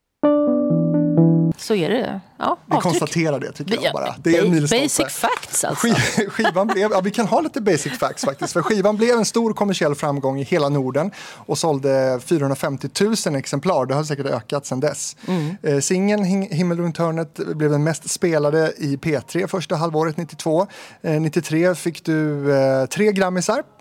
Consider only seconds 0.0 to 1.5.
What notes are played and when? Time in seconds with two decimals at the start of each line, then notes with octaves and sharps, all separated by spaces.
0.23 D4 D5
0.47 B3
0.70 E3
0.94 D4
1.18 E3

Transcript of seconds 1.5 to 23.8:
Så är det. Ja, Vi avtryck. konstaterar det tycker jag Ja, bara. Det är en. Basic facts alltså. Skiv- Skivan blev, ja vi kan ha lite basic facts faktiskt, för skivan blev en stor kommersiell framgång i hela Norden och sålde 450 000 exemplar, det har säkert ökat sedan dess. Mm. Eh, Singeln Himmel runt hörnet blev den mest spelade i P3 första halvåret 92. Eh, 93 fick du eh, tre grammisar